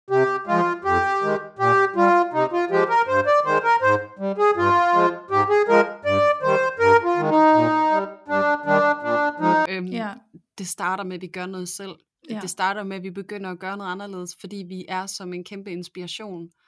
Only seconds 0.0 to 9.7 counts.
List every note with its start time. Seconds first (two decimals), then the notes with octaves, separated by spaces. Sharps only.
0.10 C3 G4
0.47 F3 G#3 F4
0.84 F2 G4
1.22 D#3 G#3
1.59 A#2 G4
1.96 G3 F4
2.33 C3 D#4
2.52 F4
2.70 F3 G#3 G4
2.89 A#4
3.07 G2 C5
3.27 D5
3.45 D#3 G#3 C5
3.63 A#4
3.82 G#2 C5
4.19 G3
4.38 G#4
4.57 G2 F4
4.94 F3 G#3
5.31 G#2 G4
5.49 G#4
5.68 F3 G#3 A#4
6.05 G2 D5
6.42 D#3 G3 C5
6.79 G2 A#4
7.04 F4
7.17 D#3 G#3
7.29 D#4
7.54 A#2
7.91 G3
8.28 G2 D4
8.66 D#3 G3 D4
9.02 A#2 D4
9.40 F3 G#3 D#4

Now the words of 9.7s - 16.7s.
Um, Ja. Det starter med, at vi gør noget selv. Ja. Det starter med, at vi begynder at gøre noget anderledes, fordi vi er som en kæmpe inspiration